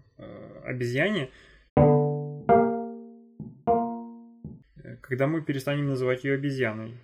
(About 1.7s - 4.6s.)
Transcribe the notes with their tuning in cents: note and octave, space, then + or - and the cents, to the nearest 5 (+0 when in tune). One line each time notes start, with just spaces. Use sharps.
D3 +0 B3 +0
A#3 -10 G4 +20 F5 +0
A#3 +0 F4 +0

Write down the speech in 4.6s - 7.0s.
когда мы перестанем называть ее обезьяной.